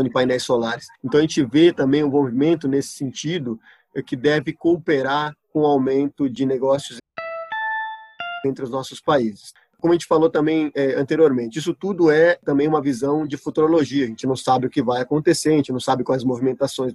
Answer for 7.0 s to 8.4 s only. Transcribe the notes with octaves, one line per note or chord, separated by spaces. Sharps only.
E5
A5
F5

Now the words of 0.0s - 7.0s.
de painéis solares. Então a gente vê também um movimento nesse sentido eh, que deve cooperar com o aumento de negócios